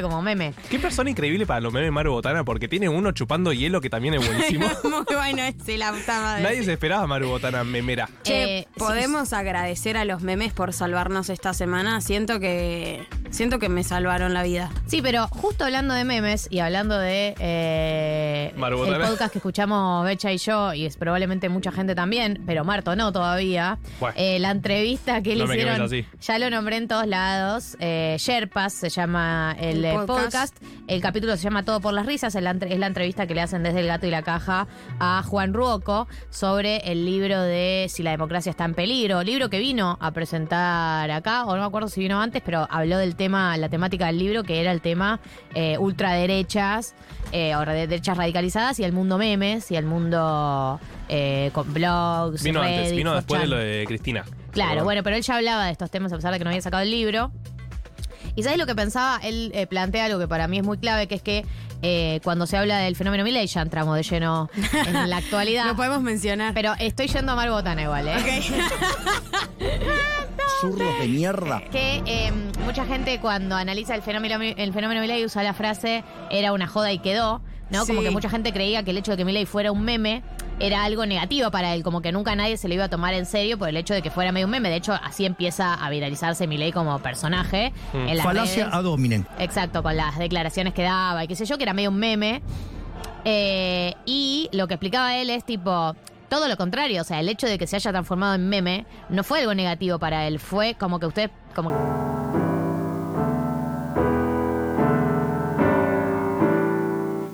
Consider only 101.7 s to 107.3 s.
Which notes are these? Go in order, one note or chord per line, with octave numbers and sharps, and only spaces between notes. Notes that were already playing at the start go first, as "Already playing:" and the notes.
Already playing: E1 D2 D3 A3
A1 G2 E3
E2 D3 A3
E1 E2 E3 B3
E1 E2 D3 A3 D4
A1 G2 G3 D4
A2 E3 G3 D4